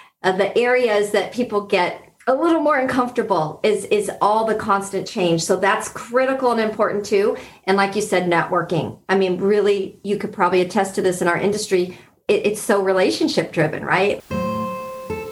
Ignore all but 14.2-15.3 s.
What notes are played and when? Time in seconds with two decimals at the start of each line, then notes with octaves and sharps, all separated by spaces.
14.30 A2 F#3 A3 C5
15.10 A4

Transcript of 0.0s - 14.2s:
uh, the areas that people get a little more uncomfortable is is all the constant change. So that's critical and important too. And like you said networking. I mean really you could probably attest to this in our industry. It, it's so relationship driven right?